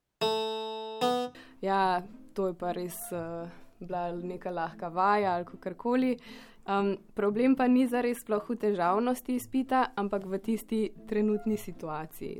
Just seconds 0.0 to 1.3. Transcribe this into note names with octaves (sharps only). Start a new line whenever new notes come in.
A3
B3